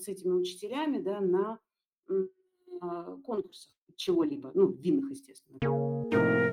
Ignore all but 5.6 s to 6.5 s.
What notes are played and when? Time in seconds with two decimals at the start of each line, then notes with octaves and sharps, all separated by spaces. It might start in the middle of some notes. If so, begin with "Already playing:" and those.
5.62 C#3 A#3 G#4
6.12 A2 C3 F3 D#4 A#4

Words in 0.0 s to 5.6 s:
с этими учителями, да, на а, конкурсах чего-либо, ну, винных, естественно,